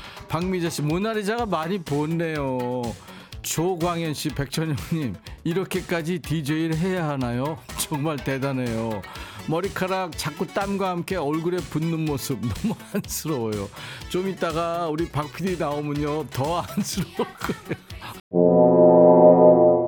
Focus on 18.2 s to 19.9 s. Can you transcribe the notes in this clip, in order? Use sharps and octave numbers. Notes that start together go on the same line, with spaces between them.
F2 B2